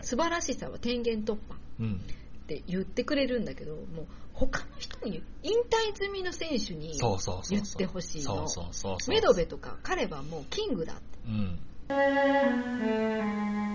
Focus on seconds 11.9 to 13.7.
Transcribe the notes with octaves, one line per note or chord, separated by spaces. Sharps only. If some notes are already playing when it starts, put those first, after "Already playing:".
Already playing: C#4
B3
A3
G#3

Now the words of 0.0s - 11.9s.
素晴らしさは天元突破うん。って言ってくれるんだけど、もう他の人に、引退済みの選手に。言ってほしいの。メドベとか彼はもうキングだってうん。